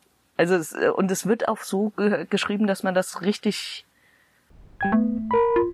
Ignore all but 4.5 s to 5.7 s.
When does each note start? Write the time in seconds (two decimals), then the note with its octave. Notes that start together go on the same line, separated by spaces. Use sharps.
4.81 G3 G5 G#6
4.92 A3 B3
5.31 A#4 B5
5.56 F4